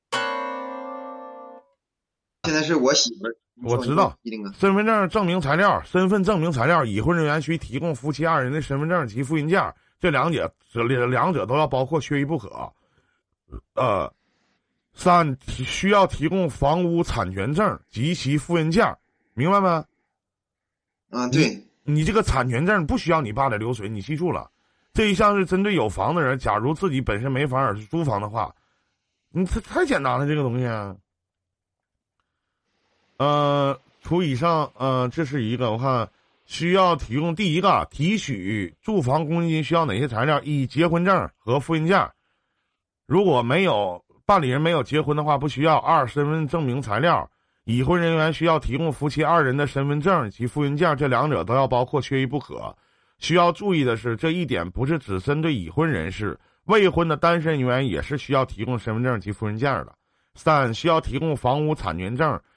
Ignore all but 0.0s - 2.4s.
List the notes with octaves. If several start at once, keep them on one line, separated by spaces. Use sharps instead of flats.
A#3 C4 D4 C#5 B5 F#6